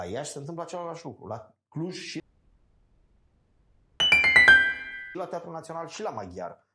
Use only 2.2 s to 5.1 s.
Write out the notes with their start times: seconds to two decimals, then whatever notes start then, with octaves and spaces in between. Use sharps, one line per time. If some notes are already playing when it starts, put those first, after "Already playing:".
4.00 F#7
4.12 D7
4.24 C7
4.36 B6
4.48 G6